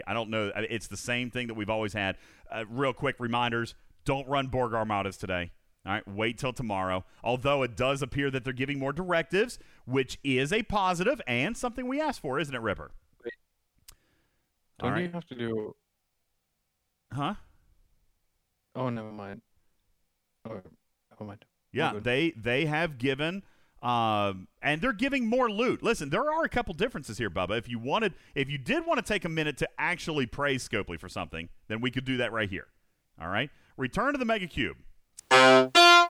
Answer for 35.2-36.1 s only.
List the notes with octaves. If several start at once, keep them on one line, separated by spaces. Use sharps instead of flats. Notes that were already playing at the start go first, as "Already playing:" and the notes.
C3
F4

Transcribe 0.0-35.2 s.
I don't know. It's the same thing that we've always had. Uh, real quick reminders don't run Borg Armadas today. All right, wait till tomorrow. Although it does appear that they're giving more directives, which is a positive and something we asked for, isn't it, Ripper? Don't right. you have to do? Huh? Oh, never mind. Oh, never mind. Yeah, they they have given um, and they're giving more loot. Listen, there are a couple differences here, Bubba. If you wanted, if you did want to take a minute to actually praise Scopely for something, then we could do that right here. All right. Return to the Mega Cube.